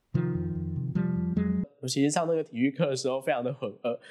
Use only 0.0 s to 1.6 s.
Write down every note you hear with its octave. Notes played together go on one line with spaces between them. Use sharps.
C3 D#3 F3
F2
F2
C3
C3 F3 G3
F2
F2 F#3 G#3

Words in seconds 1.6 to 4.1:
我其实上那个体育课的时候非常的很饿。